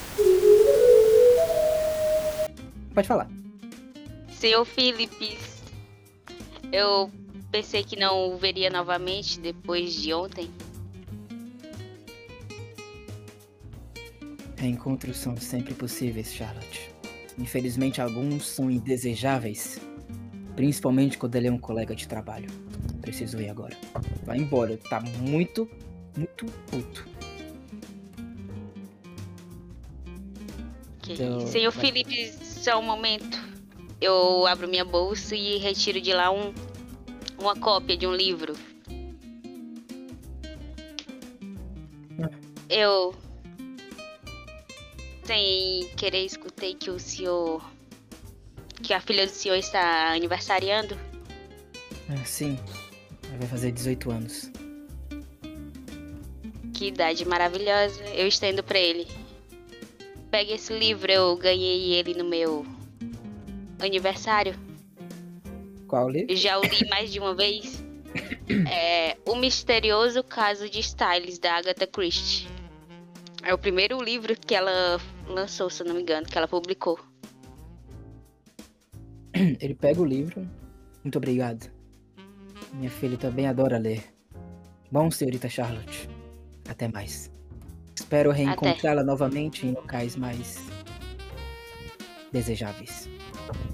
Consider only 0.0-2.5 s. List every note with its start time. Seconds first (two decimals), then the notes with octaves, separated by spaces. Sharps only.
0.18 G#4
0.24 F#4
0.40 G#4
0.57 A4
0.66 C#5
0.73 B4
0.88 A4
1.05 B4
1.37 E5
1.48 E5
1.53 D#5